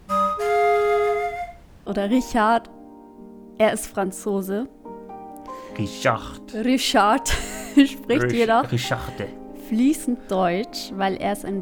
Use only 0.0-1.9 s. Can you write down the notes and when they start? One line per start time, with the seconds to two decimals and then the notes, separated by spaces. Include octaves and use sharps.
0.10 G3 D#6
0.39 G#4 F5